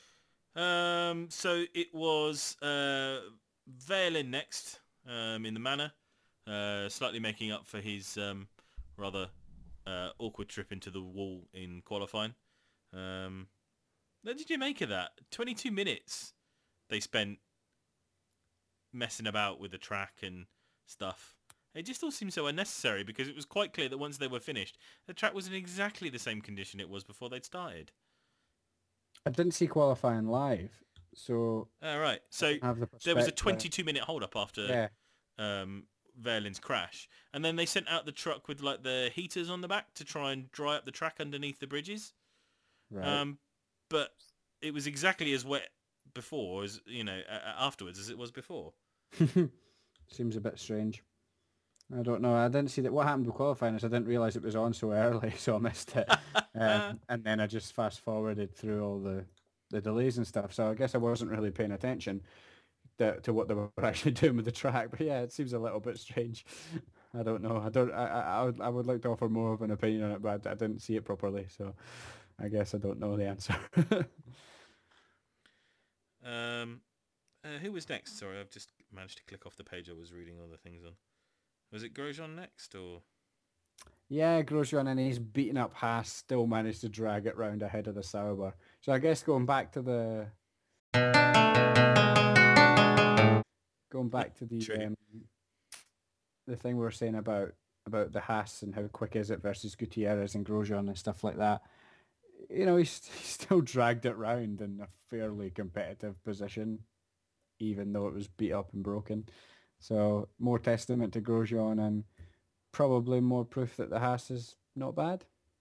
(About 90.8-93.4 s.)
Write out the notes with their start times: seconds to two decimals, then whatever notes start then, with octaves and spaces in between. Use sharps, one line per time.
90.94 B2
91.14 D4
91.34 A3
91.55 B2
91.75 B2
91.96 G#3
92.16 G#3
92.36 F#4
92.56 D4
92.77 G#3
92.97 G#3
93.17 A2